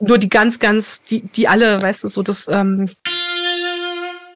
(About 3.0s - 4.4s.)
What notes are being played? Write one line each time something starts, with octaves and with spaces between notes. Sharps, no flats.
F4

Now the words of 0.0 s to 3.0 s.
nur die ganz, ganz, die, die alle, weißt du, so das ähm,